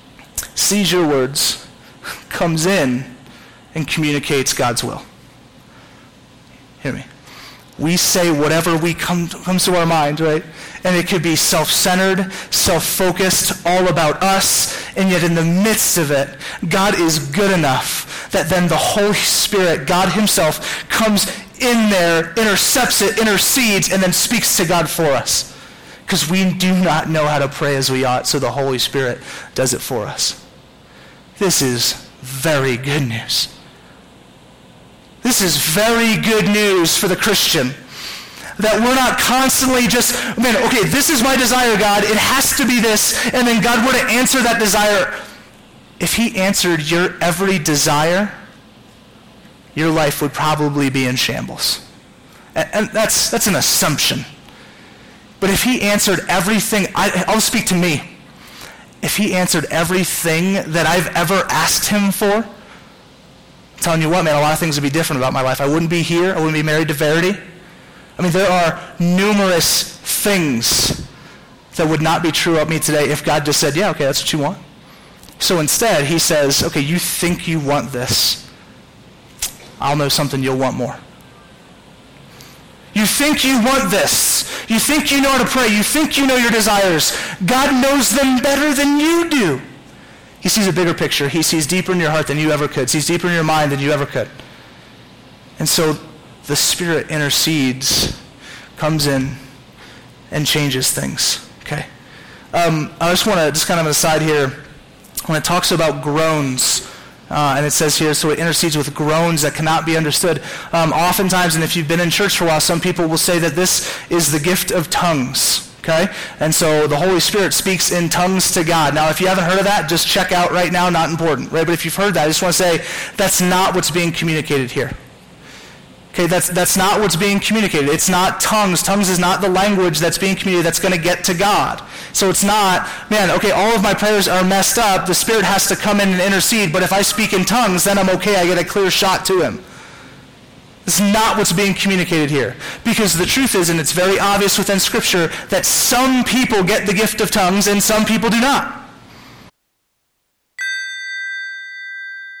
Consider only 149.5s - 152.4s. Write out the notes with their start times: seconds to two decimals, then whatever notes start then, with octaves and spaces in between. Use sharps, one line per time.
150.59 G6 B6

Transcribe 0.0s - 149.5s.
sees your words, comes in, and communicates God's will. Hear me. We say whatever we come comes to our mind, right? And it could be self-centered, self-focused, all about us, and yet in the midst of it, God is good enough that then the Holy Spirit, God himself, comes in there, intercepts it, intercedes, and then speaks to God for us. Because we do not know how to pray as we ought, so the Holy Spirit does it for us. This is very good news. This is very good news for the Christian. That we're not constantly just, man, okay, this is my desire, God. It has to be this. And then God were to answer that desire. If he answered your every desire, your life would probably be in shambles. And, and that's, that's an assumption. But if he answered everything, I, I'll speak to me. If he answered everything that I've ever asked him for, telling you what, man, a lot of things would be different about my life. I wouldn't be here. I wouldn't be married to Verity. I mean, there are numerous things that would not be true of me today if God just said, yeah, okay, that's what you want. So instead, he says, okay, you think you want this. I'll know something you'll want more. You think you want this. You think you know how to pray. You think you know your desires. God knows them better than you do. He sees a bigger picture. He sees deeper in your heart than you ever could. Sees deeper in your mind than you ever could. And so the Spirit intercedes, comes in, and changes things. Okay? Um, I just want to, just kind of an aside here, when it talks about groans, uh, and it says here, so it intercedes with groans that cannot be understood. Um, oftentimes, and if you've been in church for a while, some people will say that this is the gift of tongues. Okay? And so the Holy Spirit speaks in tongues to God. Now, if you haven't heard of that, just check out right now, not important. Right? But if you've heard that, I just want to say that's not what's being communicated here. Okay, that's, that's not what's being communicated. It's not tongues. Tongues is not the language that's being communicated that's going to get to God. So it's not, man, okay, all of my prayers are messed up. The Spirit has to come in and intercede, but if I speak in tongues, then I'm okay. I get a clear shot to Him. Is not what's being communicated here. Because the truth is, and it's very obvious within Scripture, that some people get the gift of tongues and some people do not.